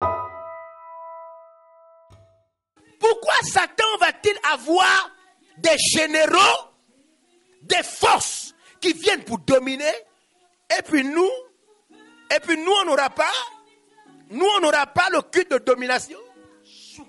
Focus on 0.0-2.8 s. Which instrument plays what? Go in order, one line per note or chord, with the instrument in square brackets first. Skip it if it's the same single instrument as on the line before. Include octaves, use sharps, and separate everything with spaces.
[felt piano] E5 B5 D#6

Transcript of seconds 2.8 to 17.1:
Pourquoi Satan va-t-il avoir des généraux, des forces qui viennent pour dominer, et puis nous, et puis nous, on n'aura pas, nous, on n'aura pas le culte de domination?